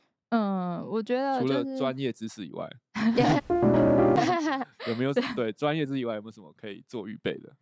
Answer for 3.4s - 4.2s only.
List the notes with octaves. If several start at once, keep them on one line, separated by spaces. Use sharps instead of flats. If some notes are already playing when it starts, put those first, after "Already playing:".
F4
B2 G#3 D4 E4
C#4 D#4
D4
F4 G4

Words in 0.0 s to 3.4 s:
嗯，我觉得、就是、除了专业知识以外，